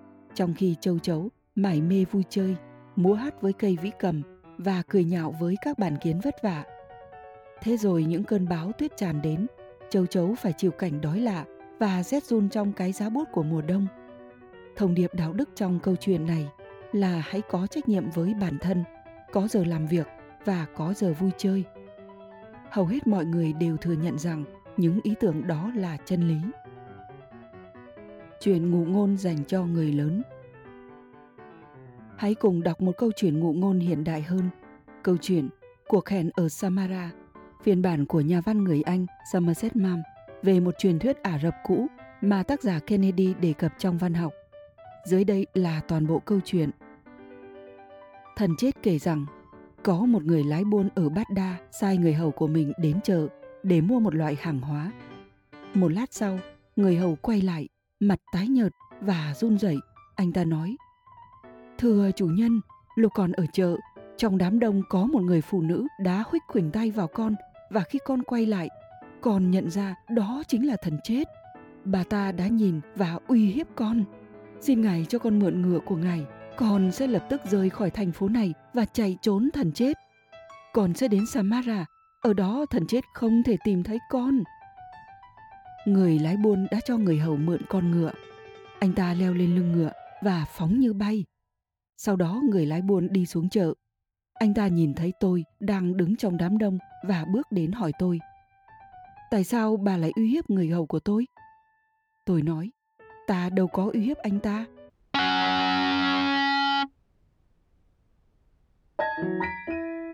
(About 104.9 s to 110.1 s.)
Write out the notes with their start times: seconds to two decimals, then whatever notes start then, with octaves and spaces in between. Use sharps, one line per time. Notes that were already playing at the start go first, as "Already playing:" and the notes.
105.15 C#4 F#5
108.99 D#5 A5 G#6 A#6
109.17 E3 F#3
109.40 A#5 A#6 B6 D7
109.67 E4 D#7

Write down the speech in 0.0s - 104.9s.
trong khi châu chấu mải mê vui chơi, múa hát với cây vĩ cầm và cười nhạo với các bản kiến vất vả. Thế rồi những cơn bão tuyết tràn đến, châu chấu phải chịu cảnh đói lạ và rét run trong cái giá bút của mùa đông. Thông điệp đạo đức trong câu chuyện này là hãy có trách nhiệm với bản thân, có giờ làm việc và có giờ vui chơi. Hầu hết mọi người đều thừa nhận rằng những ý tưởng đó là chân lý. Chuyện ngụ ngôn dành cho người lớn Hãy cùng đọc một câu chuyện ngụ ngôn hiện đại hơn. Câu chuyện Cuộc hẹn ở Samara, phiên bản của nhà văn người Anh Somerset Maugham về một truyền thuyết Ả Rập cũ mà tác giả Kennedy đề cập trong văn học. Dưới đây là toàn bộ câu chuyện. Thần chết kể rằng có một người lái buôn ở Bát Đa sai người hầu của mình đến chợ để mua một loại hàng hóa. Một lát sau, người hầu quay lại, mặt tái nhợt và run rẩy. Anh ta nói: Thưa chủ nhân, lúc còn ở chợ, trong đám đông có một người phụ nữ đá huých khuỷnh tay vào con và khi con quay lại, con nhận ra đó chính là thần chết. Bà ta đã nhìn và uy hiếp con. Xin ngài cho con mượn ngựa của ngài, con sẽ lập tức rời khỏi thành phố này và chạy trốn thần chết. Con sẽ đến Samara, ở đó thần chết không thể tìm thấy con. Người lái buôn đã cho người hầu mượn con ngựa. Anh ta leo lên lưng ngựa và phóng như bay sau đó người lái buôn đi xuống chợ. Anh ta nhìn thấy tôi đang đứng trong đám đông và bước đến hỏi tôi. Tại sao bà lại uy hiếp người hầu của tôi? Tôi nói, ta đâu có uy hiếp anh ta.